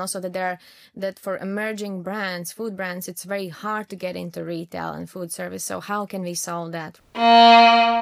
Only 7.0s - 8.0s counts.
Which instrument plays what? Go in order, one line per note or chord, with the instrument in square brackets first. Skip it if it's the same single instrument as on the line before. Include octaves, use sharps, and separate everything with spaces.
[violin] A#3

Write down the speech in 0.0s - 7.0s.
also that there that for emerging brands, food brands, it's very hard to get into retail and food service. So how can we solve that?